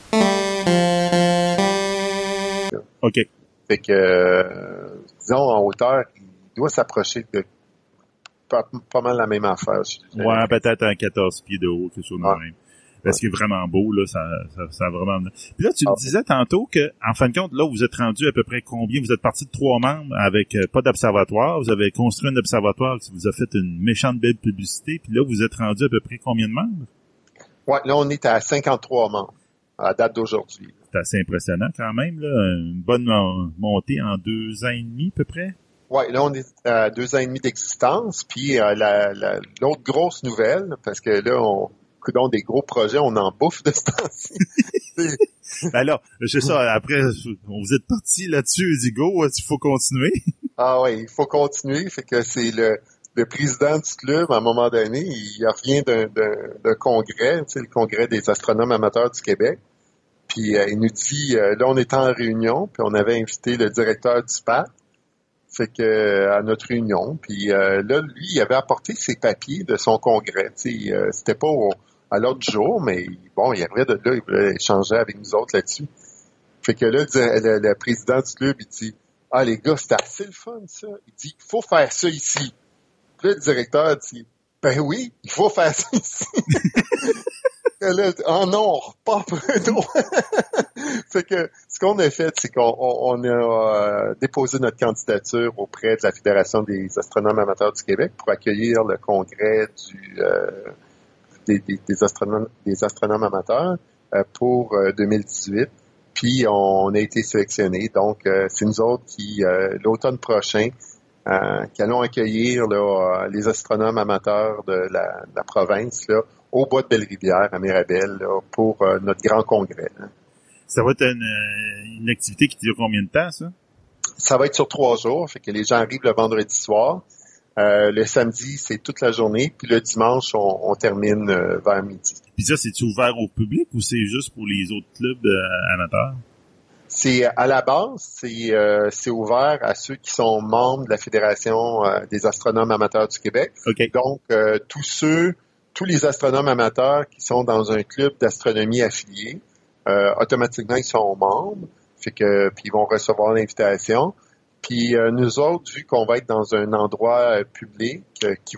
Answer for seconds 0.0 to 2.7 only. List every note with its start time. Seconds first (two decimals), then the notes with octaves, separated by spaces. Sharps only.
0.13 A3
0.21 G3
0.66 F3
1.13 F3
1.58 G3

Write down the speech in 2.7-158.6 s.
Là. OK. Fait que, euh, disons, en hauteur, il doit s'approcher de pas, mal la même affaire. Ouais, peut-être un 14 pieds de haut, quelque chose de même. Parce qu'il est vraiment beau, là, ça, ça, ça vraiment... Puis là, tu me ah. disais tantôt que, en fin de compte, là, vous êtes rendu à peu près combien? Vous êtes parti de trois membres avec euh, pas d'observatoire. Vous avez construit un observatoire qui vous a fait une méchante belle publicité. Puis là, vous êtes rendu à peu près combien de membres? Ouais, là, on est à 53 membres à date d'aujourd'hui. C'est assez impressionnant quand même, là. Une bonne montée en deux ans et demi, à peu près. Oui, là, on est à deux ans et demi d'existence. Puis euh, l'autre grosse nouvelle, parce que là, on, donc des gros projets, on en bouffe de ce temps-ci. ben alors, c'est ça, après, vous êtes parti là-dessus, dit go, il faut continuer? ah oui, il faut continuer, fait que c'est le, le président du club, à un moment donné, il revient d'un congrès, le congrès des astronomes amateurs du Québec. Puis euh, il nous dit, euh, là on était en réunion, puis on avait invité le directeur du SPAC, fait que euh, à notre réunion, puis là lui il avait apporté ses papiers de son congrès, sais, c'était pas au, à l'autre jour, mais bon, il arrivait de là, il voulait échanger avec nous autres là-dessus. Fait que là, le, président du club, il dit Ah les gars, c'était assez le fun, ça. Il dit Il faut faire ça ici. Puis là, le directeur dit Ben oui, il faut faire ça ici. là, oh non, on repart fait que ce qu'on a fait, c'est qu'on a euh, déposé notre candidature auprès de la Fédération des astronomes amateurs du Québec pour accueillir le congrès du euh, des, astronomes, des astronomes amateurs euh, pour 2018. Euh, Puis on a été sélectionnés. Donc, euh, c'est nous autres qui, l'automne prochain, qui allons accueillir les astronomes amateurs de la, province au bois de Belle-Rivière, à Mirabel, pour notre grand congrès. Ça va être une, une, activité qui dure combien de temps, ça? Ça va être sur trois jours, fait que les gens arrivent le vendredi soir. Euh, le samedi, c'est toute la journée, puis le dimanche, on, termine euh, vers midi. Puis ça, c'est ouvert au public ou c'est juste pour les autres clubs euh, amateurs? C'est à la base, c'est ouvert à ceux qui sont membres de la Fédération des astronomes amateurs du Québec. Donc tous ceux, tous les astronomes amateurs qui sont dans un club d'astronomie affilié, automatiquement ils sont membres, fait que puis ils vont recevoir l'invitation. Puis euh, nous autres, vu qu'on va être dans un endroit euh, public euh, qui